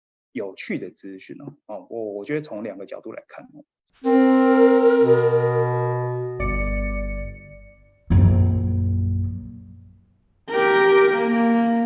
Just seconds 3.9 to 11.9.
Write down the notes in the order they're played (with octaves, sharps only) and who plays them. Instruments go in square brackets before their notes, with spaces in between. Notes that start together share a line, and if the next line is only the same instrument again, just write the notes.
[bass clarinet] C4 [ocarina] A#4
[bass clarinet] B2
[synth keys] G1 D5 C#7
[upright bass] A#1 F#2
[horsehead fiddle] G4 A#4
A#3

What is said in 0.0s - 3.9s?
有趣的资讯呢？哦，我我觉得从两个角度来看哦。